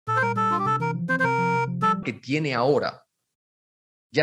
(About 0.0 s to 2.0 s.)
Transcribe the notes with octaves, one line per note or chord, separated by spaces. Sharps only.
A#2 A4
C5
G3 A#4
G3 A4
D4 F4
G4
C3 A4
E3 A#4
F3
C4 C5
C5
C3 A#4
F3
C3
F3
G3 A4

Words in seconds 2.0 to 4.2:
que tiene ahora. Ya